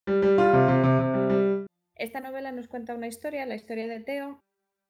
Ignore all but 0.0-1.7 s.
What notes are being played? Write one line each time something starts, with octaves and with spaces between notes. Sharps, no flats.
G3
G3
F4
C3
C3
C3
C3
G3
G3